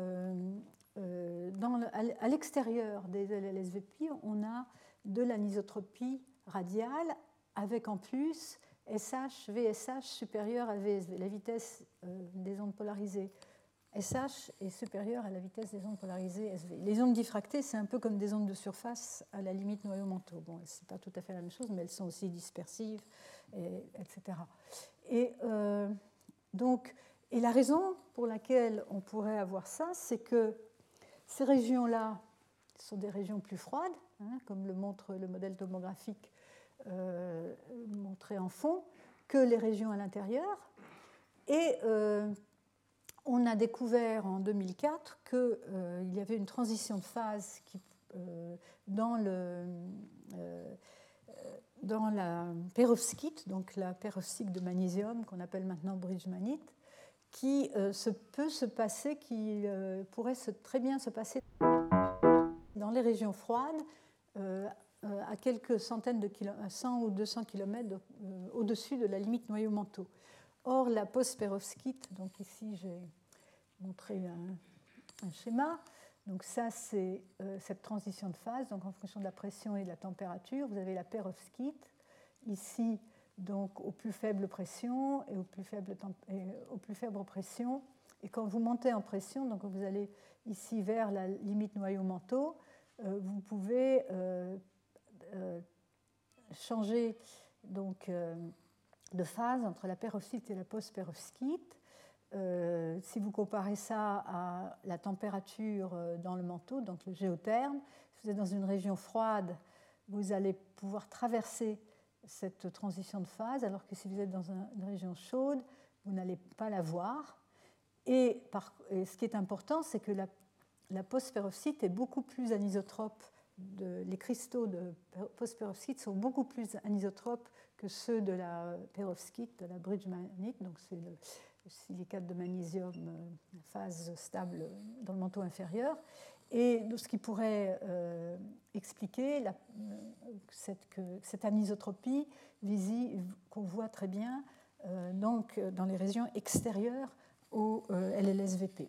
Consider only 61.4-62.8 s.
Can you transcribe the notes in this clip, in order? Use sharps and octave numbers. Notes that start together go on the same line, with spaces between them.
E3 B3 E4
F#2
E3 B3 E4